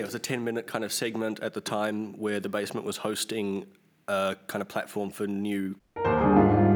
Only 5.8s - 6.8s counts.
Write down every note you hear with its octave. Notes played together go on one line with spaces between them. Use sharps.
A#4
D#2 C5
D3 G3 G#4
G#2 F4
G3 F4